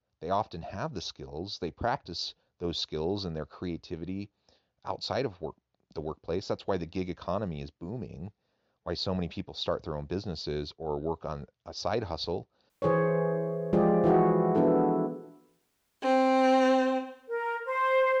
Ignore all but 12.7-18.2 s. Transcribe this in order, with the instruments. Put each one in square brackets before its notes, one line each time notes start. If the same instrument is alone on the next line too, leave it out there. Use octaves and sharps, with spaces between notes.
[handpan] E3 G#4 C5 C#5
F3 G#3 F4 G4 G#4 D5
E3 E4 F#4 G#4
B3 D4 E4 A4
[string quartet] C4
[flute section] A#4
C5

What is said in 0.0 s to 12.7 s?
They often have the skills, they practice those skills and their creativity outside of work, the workplace. That's why the gig economy is booming, why so many people start their own businesses or work on a side hustle